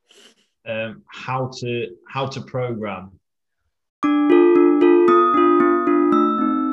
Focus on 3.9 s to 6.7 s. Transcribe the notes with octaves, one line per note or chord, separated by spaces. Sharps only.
D4 D6
F4 A4
D4
F4 A4
B3 D#6
D4 F4
B3
D4 F4
A3 E6
C4 D#4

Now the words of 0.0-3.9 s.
Um, how to how to program